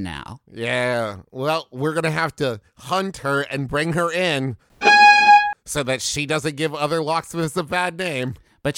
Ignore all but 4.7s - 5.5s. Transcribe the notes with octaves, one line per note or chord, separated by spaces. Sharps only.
G#5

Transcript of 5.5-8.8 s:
so that she doesn't give other locksmiths a bad name. but